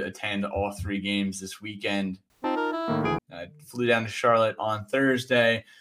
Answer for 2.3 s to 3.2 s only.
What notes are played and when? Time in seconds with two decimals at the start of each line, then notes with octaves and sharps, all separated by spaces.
2.44 C4 D#4 F4 A5
2.56 A#4
2.73 E4
2.88 A2 D#3 A#3
3.04 D2 E3 G#4 D7